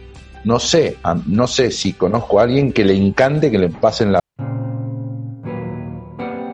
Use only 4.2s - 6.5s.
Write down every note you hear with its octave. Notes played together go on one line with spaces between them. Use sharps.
A#2 C#3 C4
D#2 A#2 F#3 A#3 B4
A#3 C4 G4 B4 D5 F#5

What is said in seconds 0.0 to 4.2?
No sé, no sé si conozco a alguien que le encante que le pasen la